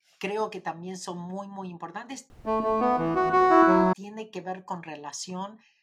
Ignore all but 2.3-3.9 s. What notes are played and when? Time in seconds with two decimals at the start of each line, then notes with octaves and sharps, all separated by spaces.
2.46 A3
2.63 A3
2.81 B3
2.98 E3
3.15 F#4
3.33 F#4
3.50 E4
3.68 F#3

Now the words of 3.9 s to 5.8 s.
Tiene que ver con relación